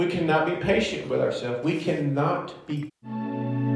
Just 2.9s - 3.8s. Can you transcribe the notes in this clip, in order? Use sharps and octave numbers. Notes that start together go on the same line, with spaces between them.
B2 A3 C#4 A5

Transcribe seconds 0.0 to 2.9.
We cannot be patient with ourselves. We cannot be